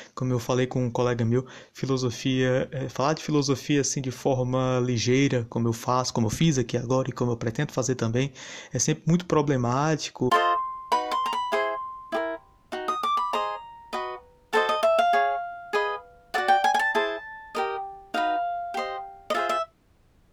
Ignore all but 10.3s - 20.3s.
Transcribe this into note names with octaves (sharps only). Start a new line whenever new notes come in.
F4 A4 C5 D#5 C6
D#4 F#4 B4 B5
C6
A#5
B5
E4 G#4 C5 C6
E4 G4 A#4
D#4 F#4
D#6
D6
B5
G#4 C5 D#5 A#5
F#4 B4 D#5
F#4 A4 C5 D#5 A5
D#5
E5
F5
G#4 C#5
G#4 B4 D#5
F#4 A4 D5 F#5
G5
G#5
G#5
A5
E4 G#4 C5 A5
G4 A#4 D#5
D#4 F#4 B4 F5
G4 C5 D#5
D#5
F4 G#4 C5 E5
E5